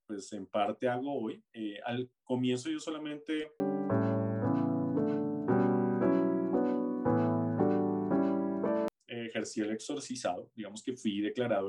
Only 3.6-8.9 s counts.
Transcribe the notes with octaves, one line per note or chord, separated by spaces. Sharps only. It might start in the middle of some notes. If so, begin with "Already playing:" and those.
Already playing: D3 G3 C#4 G4 C#5
A2 G3 C#4
C#3 E3 B3
D3 A3 D4
B2 G3 C#4
F#3 C#4 E4 B4
B3 D4 F#4 C#5
A2 E3 B3
G3 D4 F#4 A4
G3 C#4 E4
A3 E4 A4 D5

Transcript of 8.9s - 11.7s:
eh, ejercí el exorcizado, digamos que fui declarado